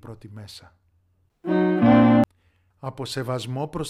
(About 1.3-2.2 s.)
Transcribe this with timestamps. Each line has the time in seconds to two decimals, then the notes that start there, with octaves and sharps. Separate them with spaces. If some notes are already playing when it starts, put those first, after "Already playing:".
1.45 F#3 D#4
1.82 A#2 C4 D4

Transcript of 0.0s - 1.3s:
πρώτη μέσα.